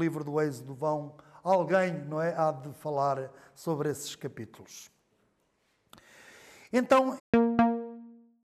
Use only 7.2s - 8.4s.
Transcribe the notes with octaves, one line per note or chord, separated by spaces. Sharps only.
A#3
A#3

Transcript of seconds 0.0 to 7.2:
livro do Êxodo, vão, alguém não é, há de falar sobre esses capítulos. Então,